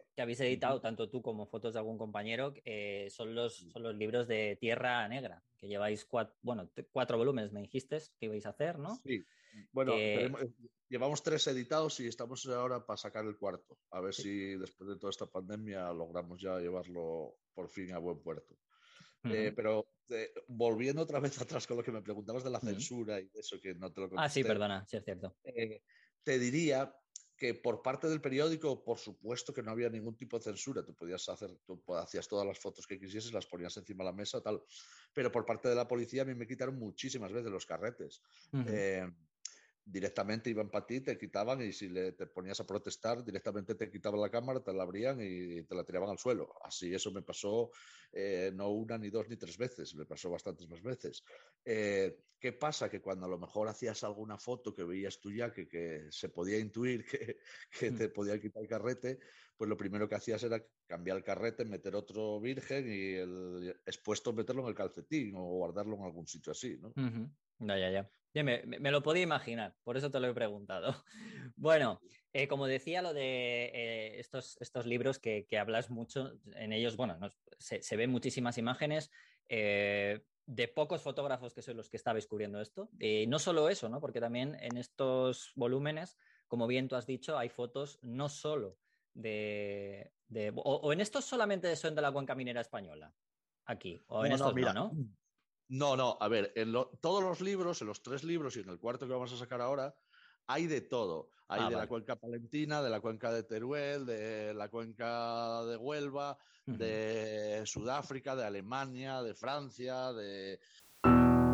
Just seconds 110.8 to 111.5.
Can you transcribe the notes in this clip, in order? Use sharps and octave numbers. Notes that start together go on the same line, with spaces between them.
E2 B2 E6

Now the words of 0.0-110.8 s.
que habéis editado tanto tú como fotos de algún compañero, eh, son, los, son los libros de Tierra Negra, que lleváis cuatro, bueno, cuatro volúmenes, me dijiste que ibais a hacer, ¿no? Sí, bueno, que... tenemos, llevamos tres editados y estamos ahora para sacar el cuarto, a ver sí. si después de toda esta pandemia logramos ya llevarlo por fin a buen puerto. Uh -huh. eh, pero eh, volviendo otra vez atrás con lo que me preguntabas de la censura uh -huh. y eso que no te lo contesté. Ah, sí, perdona, sí es cierto. Eh, te diría que por parte del periódico, por supuesto que no había ningún tipo de censura. Tú podías hacer, tú hacías todas las fotos que quisieses, las ponías encima de la mesa, tal. Pero por parte de la policía a mí me quitaron muchísimas veces los carretes. Uh -huh. Directamente iban para ti, te quitaban y si le, te ponías a protestar, directamente te quitaban la cámara, te la abrían y te la tiraban al suelo. Así eso me pasó eh, no una, ni dos, ni tres veces, me pasó bastantes más veces. Eh, ¿Qué pasa? Que cuando a lo mejor hacías alguna foto que veías tú ya que, que se podía intuir que, que te podía quitar el carrete, pues lo primero que hacías era cambiar el carrete, meter otro virgen y expuesto meterlo en el calcetín o guardarlo en algún sitio así, ¿no? Ya, ya, ya. me, lo podía imaginar, por eso te lo he preguntado. Bueno, eh, como decía, lo de eh, estos, estos libros que, que, hablas mucho, en ellos, bueno, no, se, se, ven muchísimas imágenes eh, de pocos fotógrafos que son los que estabais cubriendo esto. Y no solo eso, ¿no? Porque también en estos volúmenes, como bien tú has dicho, hay fotos no solo de... de o, o, en estos solamente son de la cuenca minera española, aquí, o en no, estos no, mira, no, ¿no? No, a ver, en lo, todos los libros, en los tres libros y en el cuarto que vamos a sacar ahora, hay de todo. Hay ah, de vale. la cuenca palentina, de la cuenca de Teruel, de la cuenca de Huelva, uh -huh. de Sudáfrica, de Alemania, de Francia, de.